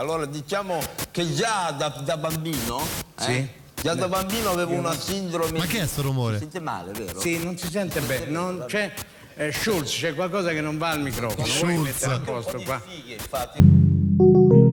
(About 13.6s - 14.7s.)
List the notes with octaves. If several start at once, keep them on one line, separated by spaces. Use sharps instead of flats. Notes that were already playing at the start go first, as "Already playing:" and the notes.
Already playing: F#2 C#3 E3 G3
F#4
F#4
C3 E3 G#3 A#4